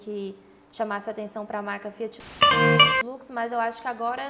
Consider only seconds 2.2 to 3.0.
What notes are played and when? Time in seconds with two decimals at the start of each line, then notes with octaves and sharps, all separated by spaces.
2.43 D5
2.51 D#3 A#3 C5
2.80 D5
2.86 C5